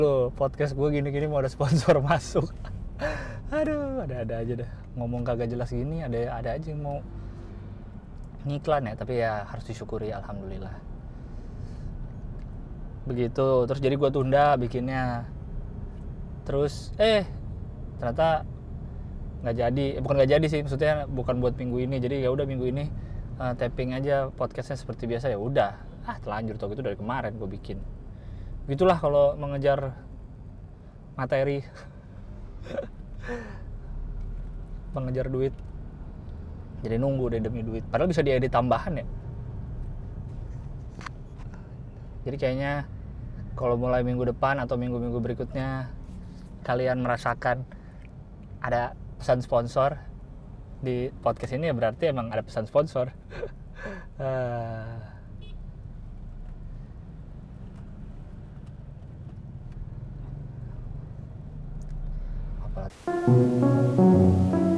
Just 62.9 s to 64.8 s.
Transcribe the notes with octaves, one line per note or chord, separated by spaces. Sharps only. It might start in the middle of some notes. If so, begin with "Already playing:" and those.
F4
B2
C#4
B2
F#3
F#2
E4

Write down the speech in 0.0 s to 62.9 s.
lo podcast gue gini-gini mau ada sponsor masuk. Aduh ada-ada aja dah ngomong kagak jelas gini ada ada aja yang mau ngiklan ya tapi ya harus disyukuri alhamdulillah. Begitu terus jadi gue tunda bikinnya terus eh ternyata nggak jadi. Eh, bukan nggak jadi sih maksudnya bukan buat minggu ini. Jadi ya udah minggu ini uh, tapping aja podcastnya seperti biasa ya udah. Ah telanjur tau gitu dari kemarin gue bikin. Gitulah kalau mengejar materi. Pengejar duit. Jadi nunggu deh demi duit. Padahal bisa diedit tambahan ya. Jadi kayaknya kalau mulai minggu depan atau minggu-minggu berikutnya kalian merasakan ada pesan sponsor di podcast ini ya berarti emang ada pesan sponsor. Uh, apalah